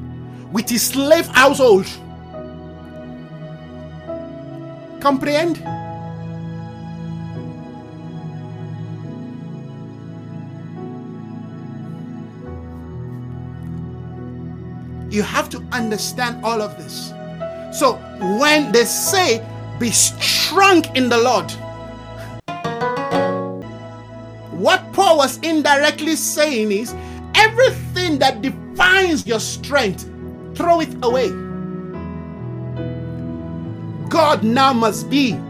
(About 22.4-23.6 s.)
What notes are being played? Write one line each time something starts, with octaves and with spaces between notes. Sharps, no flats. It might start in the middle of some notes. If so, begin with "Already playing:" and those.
F4
A#3
B3
C#4
A#2 F#3 C#4